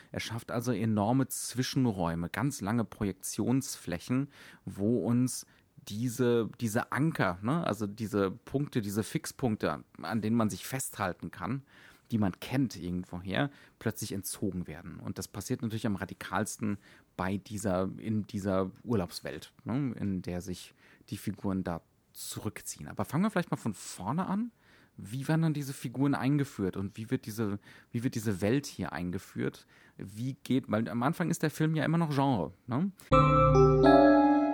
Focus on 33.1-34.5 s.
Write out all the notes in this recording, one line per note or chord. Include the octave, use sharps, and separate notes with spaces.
A#1 D3 C4 C5 D6 E6
G4
C#4 D4 E5 F5 G#5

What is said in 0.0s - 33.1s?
Er schafft also enorme Zwischenräume, ganz lange Projektionsflächen, wo uns diese, diese Anker, ne, also diese Punkte, diese Fixpunkte, an denen man sich festhalten kann, die man kennt irgendwoher, plötzlich entzogen werden. Und das passiert natürlich am radikalsten bei dieser, in dieser Urlaubswelt, ne, in der sich die Figuren da zurückziehen. Aber fangen wir vielleicht mal von vorne an. Wie werden dann diese Figuren eingeführt und wie wird diese, wie wird diese Welt hier eingeführt? Wie geht, weil am Anfang ist der Film ja immer noch Genre, ne?